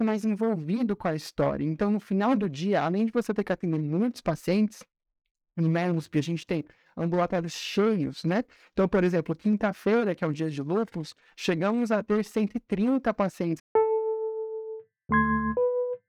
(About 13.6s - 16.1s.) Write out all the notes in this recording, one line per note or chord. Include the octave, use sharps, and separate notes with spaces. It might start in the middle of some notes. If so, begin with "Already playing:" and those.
A4
D2 A3 C6 G#6
B4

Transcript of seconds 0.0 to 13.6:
mais envolvido com a história. Então, no final do dia, além de você ter que atender muitos pacientes, no MERMUSP a gente tem ambulatórios cheios, né? Então, por exemplo, quinta-feira, que é o dia de lupus, chegamos a ter 130 pacientes